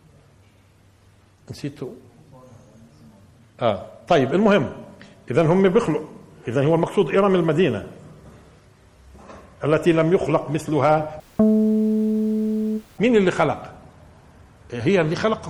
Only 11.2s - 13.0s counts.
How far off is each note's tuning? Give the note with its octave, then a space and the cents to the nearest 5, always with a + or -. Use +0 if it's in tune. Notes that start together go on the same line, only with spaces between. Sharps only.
A3 -30